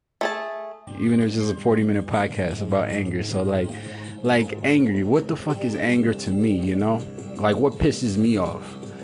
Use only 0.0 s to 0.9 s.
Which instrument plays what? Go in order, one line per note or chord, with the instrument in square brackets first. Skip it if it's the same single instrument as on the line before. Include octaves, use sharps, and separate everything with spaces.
[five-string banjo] A3 G#4 A5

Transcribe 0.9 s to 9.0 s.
Even if it's just a 40 minute podcast about anger. So, like, like angry. What the fuck is anger to me? You know? Like, what pisses me off?